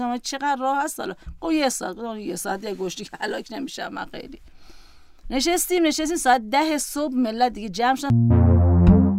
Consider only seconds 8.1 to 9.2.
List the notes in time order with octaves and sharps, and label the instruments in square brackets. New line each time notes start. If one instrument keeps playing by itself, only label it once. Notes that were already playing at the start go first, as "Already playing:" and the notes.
Already playing: [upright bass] A#2
[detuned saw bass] F2
[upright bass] G3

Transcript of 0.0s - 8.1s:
گفتم چقدر راه هست حالا؟ گفت یه ساعت. گفتم یه ساعت یه که هلاک نمیشه. من خیلی. نشستیم نشستیم. ساعت ده صبح ملت دیگه جمع شدن.